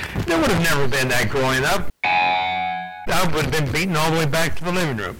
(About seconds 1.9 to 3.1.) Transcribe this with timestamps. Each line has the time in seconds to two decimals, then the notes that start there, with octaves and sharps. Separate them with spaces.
2.05 F#5 G#5